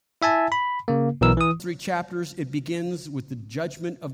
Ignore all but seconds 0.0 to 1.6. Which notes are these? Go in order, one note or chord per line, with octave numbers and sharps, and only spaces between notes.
E4 E5 G#5 A5
B5
C#3 A#3
B1 B2 E3 A#4 E6
E3 D#6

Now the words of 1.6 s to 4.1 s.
three chapters, it begins with the judgment of